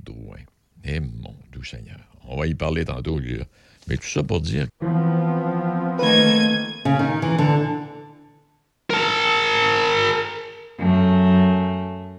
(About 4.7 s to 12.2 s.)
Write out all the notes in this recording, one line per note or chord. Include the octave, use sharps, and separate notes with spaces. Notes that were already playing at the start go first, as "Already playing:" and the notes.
E3 F3 B3 C4
D#3 A3 A#3 B4 G#6 D#7
C#3
D#3
E3
D3
A#4 A5
F#2 A3